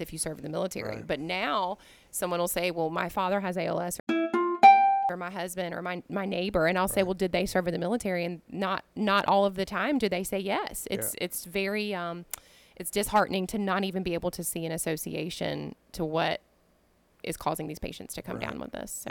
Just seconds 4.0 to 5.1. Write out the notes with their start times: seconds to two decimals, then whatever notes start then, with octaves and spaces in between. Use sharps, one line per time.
4.09 E4
4.34 F4
4.63 G5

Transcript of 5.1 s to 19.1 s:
or my husband or my my neighbor." And I'll say, "Well, did they serve in the military?" And not not all of the time do they say yes. It's Yeah. it's very um it's disheartening to not even be able to see an association to what is causing these patients to come Right. down with this. So